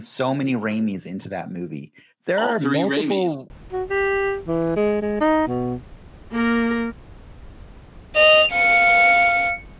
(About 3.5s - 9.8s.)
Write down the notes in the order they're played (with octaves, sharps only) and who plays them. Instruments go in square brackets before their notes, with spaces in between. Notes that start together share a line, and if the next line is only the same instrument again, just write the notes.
[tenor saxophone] F#4
G4
E3
G#3
G#3
D#4
B2
[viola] A#3 A#4
[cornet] D#5 [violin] F7
[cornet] F5 [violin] C#7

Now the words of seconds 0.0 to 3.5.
so many Raimis into that movie. There All are three multiple Raimis.